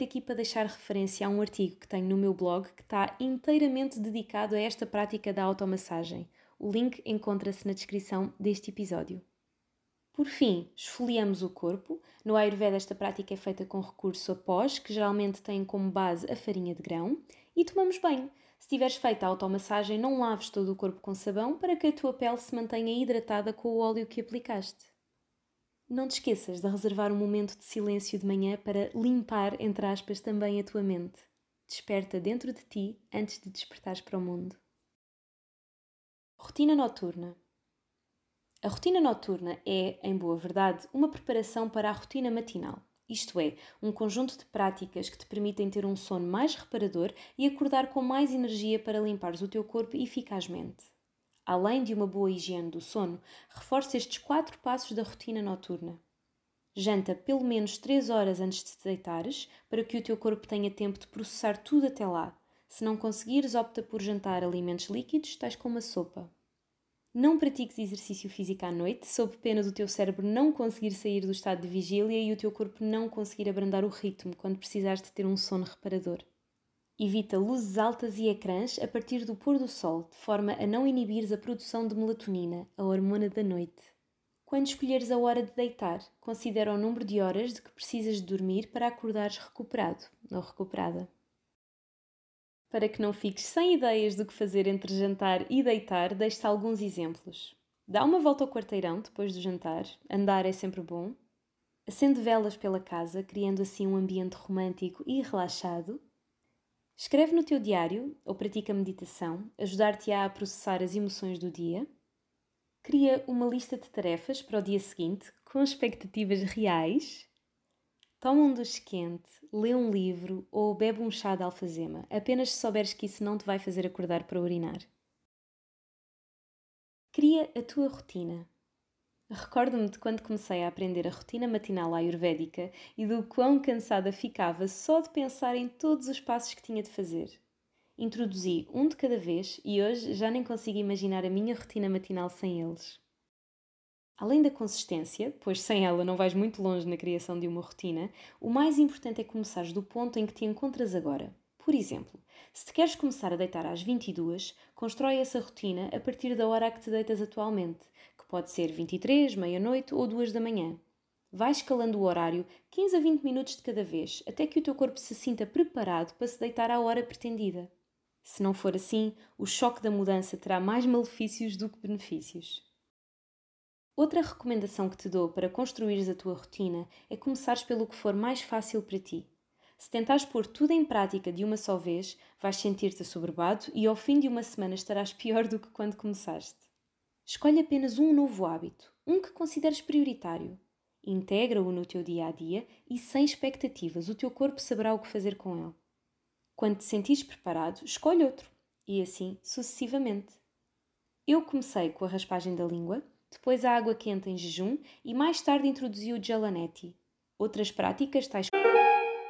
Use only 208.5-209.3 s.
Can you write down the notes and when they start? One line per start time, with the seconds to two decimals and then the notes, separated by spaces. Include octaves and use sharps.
208.53 G4
208.64 A#4
208.75 G#5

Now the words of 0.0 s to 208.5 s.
aqui para deixar referência a um artigo que tenho no meu blog que está inteiramente dedicado a esta prática da automassagem. O link encontra-se na descrição deste episódio. Por fim, esfoliamos o corpo. No Ayurveda, esta prática é feita com recurso a pós, que geralmente tem como base a farinha de grão, e tomamos banho. Se tiveres feito a automassagem, não laves todo o corpo com sabão para que a tua pele se mantenha hidratada com o óleo que aplicaste. Não te esqueças de reservar um momento de silêncio de manhã para limpar, entre aspas, também a tua mente. Desperta dentro de ti antes de despertares para o mundo. Rotina noturna. A rotina noturna é, em boa verdade, uma preparação para a rotina matinal. Isto é, um conjunto de práticas que te permitem ter um sono mais reparador e acordar com mais energia para limpares o teu corpo eficazmente além de uma boa higiene do sono, reforça estes quatro passos da rotina noturna. Janta pelo menos 3 horas antes de te deitares, para que o teu corpo tenha tempo de processar tudo até lá. Se não conseguires, opta por jantar alimentos líquidos, tais como a sopa. Não pratiques exercício físico à noite, sob pena do teu cérebro não conseguir sair do estado de vigília e o teu corpo não conseguir abrandar o ritmo quando precisares de ter um sono reparador. Evita luzes altas e ecrãs a partir do pôr do sol, de forma a não inibires a produção de melatonina, a hormona da noite. Quando escolheres a hora de deitar, considera o número de horas de que precisas de dormir para acordares recuperado ou recuperada. Para que não fiques sem ideias do que fazer entre jantar e deitar, deixo-te alguns exemplos. Dá uma volta ao quarteirão depois do jantar, andar é sempre bom. Acende velas pela casa, criando assim um ambiente romântico e relaxado Escreve no teu diário ou pratica meditação, ajudar-te-á a processar as emoções do dia. Cria uma lista de tarefas para o dia seguinte com expectativas reais. Toma um duche quente, lê um livro ou bebe um chá de alfazema, apenas se souberes que isso não te vai fazer acordar para urinar. Cria a tua rotina. Recordo-me de quando comecei a aprender a rotina matinal ayurvédica e do quão cansada ficava só de pensar em todos os passos que tinha de fazer. Introduzi um de cada vez e hoje já nem consigo imaginar a minha rotina matinal sem eles. Além da consistência, pois sem ela não vais muito longe na criação de uma rotina, o mais importante é começares do ponto em que te encontras agora. Por exemplo, se te queres começar a deitar às 22, constrói essa rotina a partir da hora a que te deitas atualmente, que pode ser 23, meia-noite ou 2 da manhã. Vai escalando o horário 15 a 20 minutos de cada vez, até que o teu corpo se sinta preparado para se deitar à hora pretendida. Se não for assim, o choque da mudança terá mais malefícios do que benefícios. Outra recomendação que te dou para construires a tua rotina é começares pelo que for mais fácil para ti. Se tentares pôr tudo em prática de uma só vez, vais sentir-te assoberbado e ao fim de uma semana estarás pior do que quando começaste. Escolhe apenas um novo hábito, um que consideres prioritário. Integra-o no teu dia a dia e sem expectativas, o teu corpo saberá o que fazer com ele. Quando te sentires preparado, escolhe outro e assim sucessivamente. Eu comecei com a raspagem da língua, depois a água quente em jejum e mais tarde introduzi o Gelaneti, Outras práticas, tais